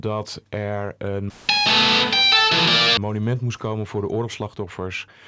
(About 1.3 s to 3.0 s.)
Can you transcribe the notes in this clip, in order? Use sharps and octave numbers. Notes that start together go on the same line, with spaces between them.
G#5
A3 B3
G5
A4
E3 F3
A#3 D5